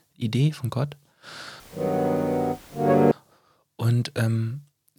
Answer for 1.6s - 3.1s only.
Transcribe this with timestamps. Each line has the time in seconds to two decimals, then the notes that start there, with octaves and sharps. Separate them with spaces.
1.72 G2 D#3 F#3 B3
2.71 G2 D3 F#3 A#3
2.88 C#5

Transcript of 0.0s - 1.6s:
Idee von Gott.